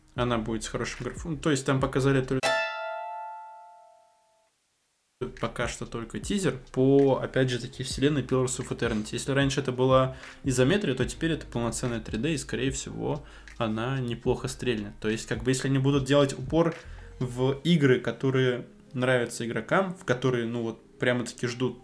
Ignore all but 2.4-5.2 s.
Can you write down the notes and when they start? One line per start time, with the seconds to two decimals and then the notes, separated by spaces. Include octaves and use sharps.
2.43 E5 F5 G5 A5